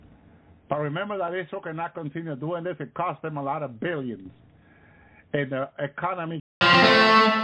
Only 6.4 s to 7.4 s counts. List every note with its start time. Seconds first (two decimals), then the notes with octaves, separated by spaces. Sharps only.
6.62 F3
6.73 C4
6.84 A3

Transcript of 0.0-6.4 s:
But remember that Israel cannot continue doing this. It costs them a lot of billions. And the economy